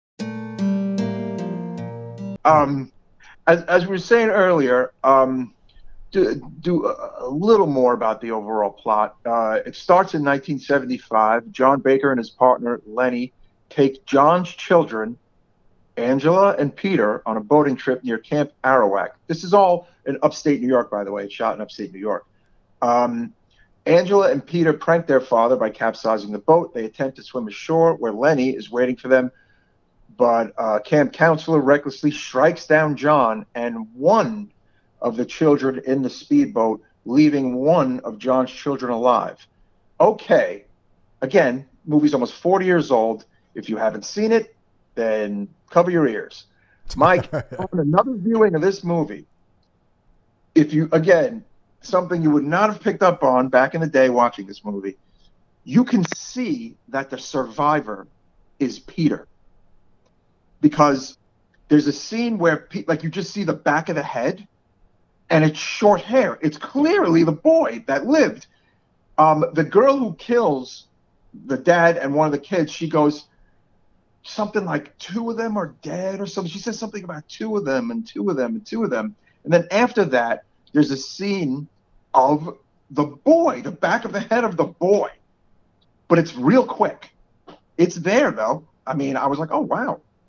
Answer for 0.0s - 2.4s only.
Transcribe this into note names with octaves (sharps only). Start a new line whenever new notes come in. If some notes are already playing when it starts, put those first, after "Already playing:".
A#2 A3
G3
A2 A#3
F3
A#2
G3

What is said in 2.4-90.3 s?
Um, as, as we were saying earlier, um, do, do a, a, little more about the overall plot. Uh, it starts in 1975. John Baker and his partner Lenny take John's children, Angela and Peter, on a boating trip near Camp Arawak. This is all in upstate New York, by the way. It's shot in upstate New York. Um, Angela and Peter prank their father by capsizing the boat. They attempt to swim ashore, where Lenny is waiting for them but uh, camp counselor recklessly strikes down John, and one of the children in the speedboat leaving one of John's children alive. Okay, again, movie's almost 40 years old. If you haven't seen it, then cover your ears. Mike, on another viewing of this movie, if you, again, something you would not have picked up on back in the day watching this movie, you can see that the survivor is Peter. Because there's a scene where, like, you just see the back of the head and it's short hair. It's clearly the boy that lived. Um, the girl who kills the dad and one of the kids, she goes something like two of them are dead or something. She says something about two of them and two of them and two of them. And then after that, there's a scene of the boy, the back of the head of the boy. But it's real quick. It's there though. I mean, I was like, oh wow,